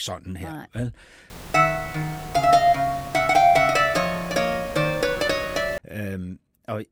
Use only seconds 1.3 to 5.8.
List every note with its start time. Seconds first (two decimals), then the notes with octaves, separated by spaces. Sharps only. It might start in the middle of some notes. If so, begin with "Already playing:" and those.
1.54 D#3 E5 F#5
1.94 D#3
2.34 C#3 F5
2.43 E5
2.53 D#5 F5
2.74 C#3
3.15 C#3 E5 F#5
3.29 F#5
3.35 F5 G5
3.55 C#3 E5 F#5
3.69 D#5
3.75 D5 E5
3.95 F3 C#5 D#5
4.31 D5
4.36 A#3 C#5 D#5
4.75 D#3 C5 D5
5.03 B4 C#5
5.17 F#3 D5
5.29 C#5 D#5
5.56 D5 E5